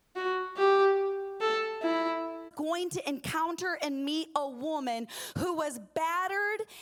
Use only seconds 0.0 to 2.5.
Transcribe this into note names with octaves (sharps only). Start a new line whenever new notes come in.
F#4
G4
A4
E4